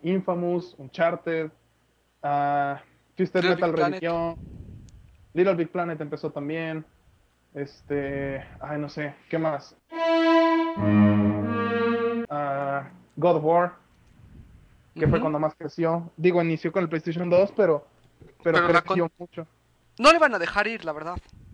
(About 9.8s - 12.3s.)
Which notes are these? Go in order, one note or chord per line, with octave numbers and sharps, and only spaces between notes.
E4
G#2
A#3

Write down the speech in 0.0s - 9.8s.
Infamous, Uncharted, ah, Twisted Little Metal. Religion, Little Big Planet empezó también. Este, ay, no sé, ¿qué más?